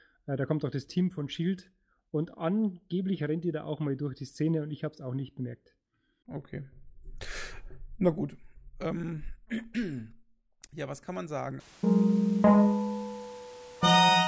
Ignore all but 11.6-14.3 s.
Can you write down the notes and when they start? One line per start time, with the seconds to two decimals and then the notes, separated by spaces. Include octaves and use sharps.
11.83 F#3 G#3 A#4
12.44 G#3 B4 A5
13.83 F3 D#5 F#5 A#5